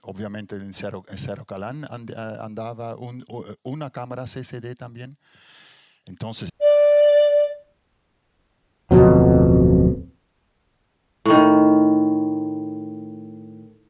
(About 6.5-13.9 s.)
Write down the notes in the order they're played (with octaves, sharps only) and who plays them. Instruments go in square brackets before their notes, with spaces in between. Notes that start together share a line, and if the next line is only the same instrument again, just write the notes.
[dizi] D5
[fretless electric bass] D1 F2 B2 F#3
[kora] A2 D#3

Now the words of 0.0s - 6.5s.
obviamente en Cerro, Cerro Calán andaba una cámara CCD también. Entonces